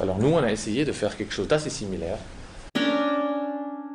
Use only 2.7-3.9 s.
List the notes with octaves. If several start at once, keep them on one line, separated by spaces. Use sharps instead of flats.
C#4 D4 A#4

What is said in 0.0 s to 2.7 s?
Alors nous, on a essayé de faire quelque chose d'assez similaire.